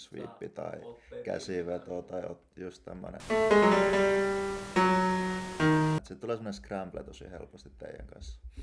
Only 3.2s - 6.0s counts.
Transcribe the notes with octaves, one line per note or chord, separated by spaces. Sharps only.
A3
G#3
F#3
G3
G3
F#3
D#3